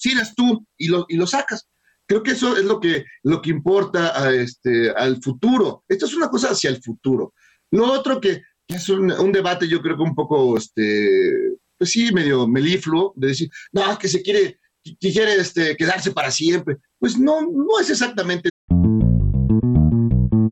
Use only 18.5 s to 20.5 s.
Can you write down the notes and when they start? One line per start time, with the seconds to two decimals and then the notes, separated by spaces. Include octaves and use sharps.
18.71 F2
18.84 A2
19.01 A#1
19.20 G1
19.34 C2
19.50 A2
19.63 B2
19.75 D#2
19.92 A#2
20.11 B1
20.32 A2